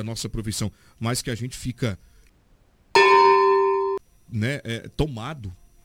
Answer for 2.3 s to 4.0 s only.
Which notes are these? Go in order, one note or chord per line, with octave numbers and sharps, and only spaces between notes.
G4 A#5